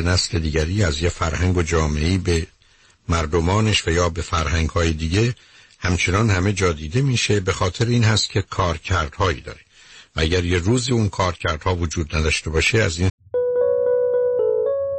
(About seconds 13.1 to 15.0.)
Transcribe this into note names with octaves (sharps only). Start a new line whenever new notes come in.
B4
B4
C#5
B4
B4
A4
C#5